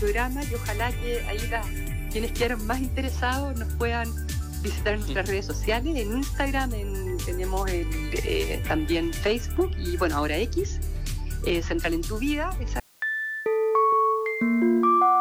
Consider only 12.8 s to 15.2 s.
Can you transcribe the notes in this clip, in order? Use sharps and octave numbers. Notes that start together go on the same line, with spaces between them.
A6
A4
C#6
A4
C7
A#3
F4
D6
F#5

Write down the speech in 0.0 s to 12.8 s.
programa y ojalá que ahí quienes quieran más interesados nos puedan visitar nuestras redes sociales. En Instagram tenemos eh, también Facebook y bueno, ahora X. Eh, Central en tu vida, esa